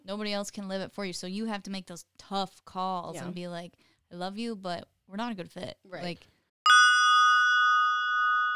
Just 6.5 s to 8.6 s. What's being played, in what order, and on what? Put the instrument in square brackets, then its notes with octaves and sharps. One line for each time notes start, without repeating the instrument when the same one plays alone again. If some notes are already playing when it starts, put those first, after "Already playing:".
[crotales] D#6 F#6